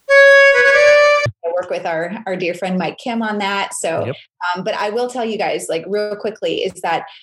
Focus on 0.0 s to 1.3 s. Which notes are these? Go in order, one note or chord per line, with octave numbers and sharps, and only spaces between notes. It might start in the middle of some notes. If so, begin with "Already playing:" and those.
C#5
B4
C#5
D5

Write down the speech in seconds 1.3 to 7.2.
i work with our our dear friend mike kim on that so yep. um, but i will tell you guys like real quickly is that